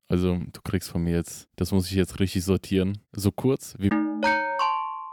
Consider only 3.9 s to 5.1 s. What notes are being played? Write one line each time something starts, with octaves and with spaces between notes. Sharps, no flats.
A3 D#4
C#5 A#5 G6 C#7
A5 C6 C#6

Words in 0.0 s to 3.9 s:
Also, du kriegst von mir jetzt, das muss ich jetzt richtig sortieren, so kurz wie